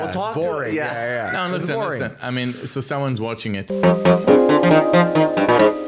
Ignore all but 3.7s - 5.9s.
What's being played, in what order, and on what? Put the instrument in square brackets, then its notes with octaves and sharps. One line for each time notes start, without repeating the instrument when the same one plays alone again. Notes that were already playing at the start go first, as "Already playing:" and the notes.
Already playing: [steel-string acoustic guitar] G3 C5
[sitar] F2
F2
[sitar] G2 [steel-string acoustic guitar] C4 F4 G#4 D5
[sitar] D3
F3
D#3
F3
D#3
G2
A#2
G#2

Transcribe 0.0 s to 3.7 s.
Well, It's talk to- boring. yeah. yeah, yeah. No, It's listen, boring. listen. I mean, so someone's watching it.